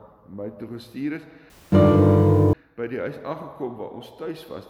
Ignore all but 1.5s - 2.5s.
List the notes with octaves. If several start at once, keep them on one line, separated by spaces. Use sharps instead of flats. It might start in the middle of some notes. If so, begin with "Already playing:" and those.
G2 D3 D#3 F4 D5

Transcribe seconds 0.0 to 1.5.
my toe gestuur is